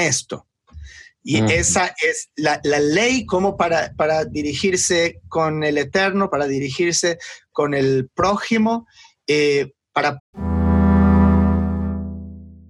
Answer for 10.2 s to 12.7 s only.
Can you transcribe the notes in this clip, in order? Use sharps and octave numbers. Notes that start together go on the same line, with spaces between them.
E2 G3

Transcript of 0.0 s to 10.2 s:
esto. Y esa es la, ley como para, para, dirigirse con el Eterno, para dirigirse con el prójimo, eh, para